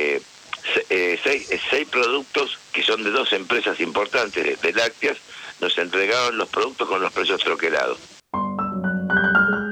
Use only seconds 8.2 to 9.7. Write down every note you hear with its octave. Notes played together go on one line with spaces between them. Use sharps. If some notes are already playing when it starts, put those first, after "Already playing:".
G1 C6
E6
F#2
F#6
C2 F#6
G6
F#6
F6
G#3
F6